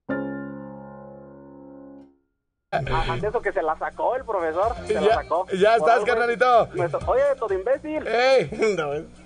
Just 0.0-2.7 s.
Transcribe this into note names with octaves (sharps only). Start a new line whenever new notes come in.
C#2 C#4 C5 F6 A6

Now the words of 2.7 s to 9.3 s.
ante eso que se la sacó el profesor, se Ya- la sacó. ya Por estás, carnalito. Oye, todo imbécil, ¡Ey! No,